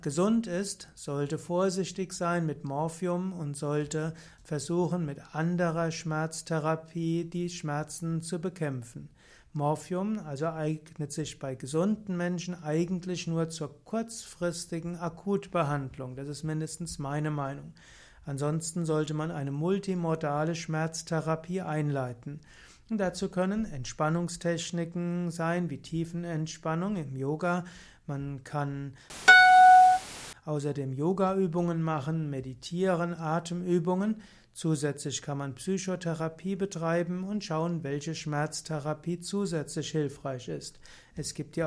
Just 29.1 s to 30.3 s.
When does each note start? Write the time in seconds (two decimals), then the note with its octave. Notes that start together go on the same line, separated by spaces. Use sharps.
29.28 F#5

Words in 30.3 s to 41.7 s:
außerdem Yogaübungen machen, meditieren, Atemübungen. Zusätzlich kann man Psychotherapie betreiben und schauen, welche Schmerztherapie zusätzlich hilfreich ist. Es gibt ja